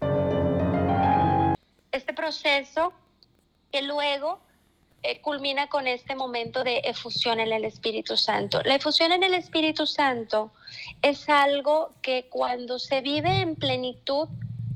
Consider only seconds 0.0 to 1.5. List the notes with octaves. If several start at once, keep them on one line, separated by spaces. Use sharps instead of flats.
F#1 D5
F2 D5
F#1 D#5
F5
F#1 G5
G#5
E3